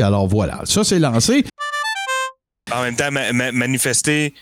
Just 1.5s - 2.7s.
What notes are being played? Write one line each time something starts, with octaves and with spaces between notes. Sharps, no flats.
D5
D5
A5
G5
C5